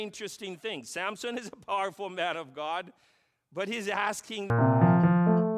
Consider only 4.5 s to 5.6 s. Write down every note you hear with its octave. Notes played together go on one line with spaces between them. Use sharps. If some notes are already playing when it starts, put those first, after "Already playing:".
Already playing: A#2
C3
F3
F3
A3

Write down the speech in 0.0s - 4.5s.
interesting thing. Samson is a powerful man of God, but he's asking